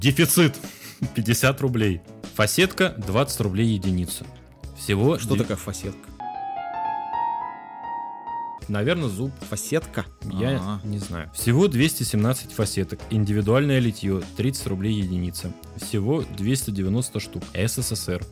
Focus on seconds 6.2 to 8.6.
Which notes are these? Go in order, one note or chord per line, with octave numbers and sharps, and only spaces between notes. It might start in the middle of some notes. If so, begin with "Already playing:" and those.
Already playing: B2 F#5 G#5
G5
F5
A5
G#5
A#5
B5
A#5
A#5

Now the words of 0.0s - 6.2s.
Дефицит. 50 рублей. Фасетка 20 рублей единица. Всего... Что дв- такое фасетка?